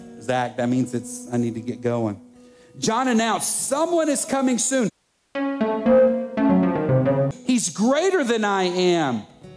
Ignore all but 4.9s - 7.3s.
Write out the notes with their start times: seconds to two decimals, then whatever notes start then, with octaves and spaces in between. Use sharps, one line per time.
5.35 C#4
5.61 A3
5.86 A#3 C5
6.37 A3 C#4
6.49 F#3
6.63 F3
6.75 D#3
6.89 C3 C5
7.05 C#3 C#5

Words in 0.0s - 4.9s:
Zach. That means it's I need to get going. John announced, Someone is coming soon.